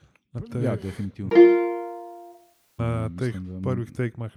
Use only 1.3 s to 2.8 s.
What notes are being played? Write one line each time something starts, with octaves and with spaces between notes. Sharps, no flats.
F4 A#4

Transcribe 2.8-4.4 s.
na mislim, teh da- prvih tekmah.